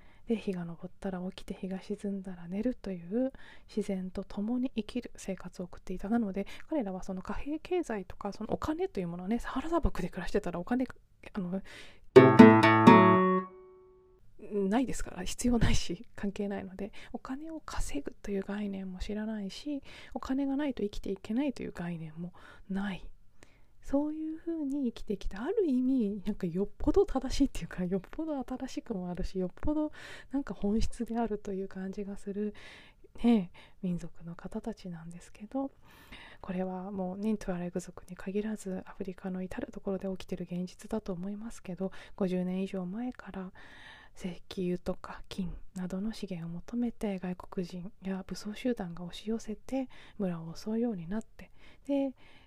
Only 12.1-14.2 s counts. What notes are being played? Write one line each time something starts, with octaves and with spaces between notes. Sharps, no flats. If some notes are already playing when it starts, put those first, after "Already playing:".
A2 C3
A2 A3
A2
F#3 A3